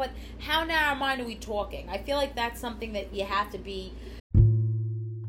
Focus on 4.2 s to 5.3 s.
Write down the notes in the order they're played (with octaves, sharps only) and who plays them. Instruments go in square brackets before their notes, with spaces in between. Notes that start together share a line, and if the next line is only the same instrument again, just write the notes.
[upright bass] A2 F4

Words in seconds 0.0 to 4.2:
but how narrow minded are we talking? I feel like that's something that you have to be